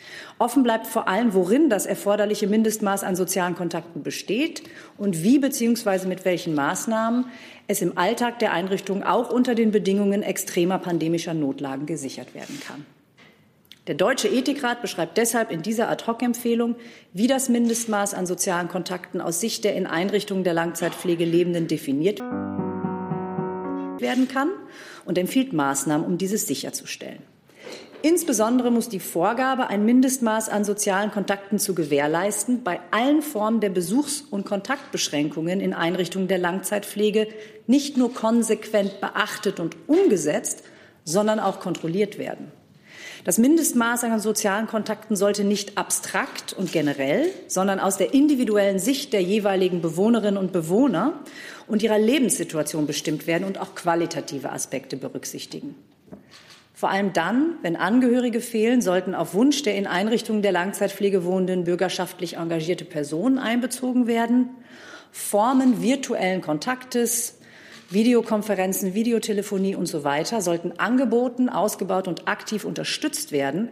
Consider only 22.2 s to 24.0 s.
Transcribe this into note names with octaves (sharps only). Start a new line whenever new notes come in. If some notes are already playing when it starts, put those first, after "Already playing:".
Already playing: B3
G2
F#3
F#3
F#3
F#3
C#4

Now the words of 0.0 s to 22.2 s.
Offen bleibt vor allem, worin das erforderliche Mindestmaß an sozialen Kontakten besteht und wie bzw. mit welchen Maßnahmen es im Alltag der Einrichtung auch unter den Bedingungen extremer pandemischer Notlagen gesichert werden kann. Der Deutsche Ethikrat beschreibt deshalb in dieser Ad-hoc-Empfehlung, wie das Mindestmaß an sozialen Kontakten aus Sicht der in Einrichtungen der Langzeitpflege Lebenden definiert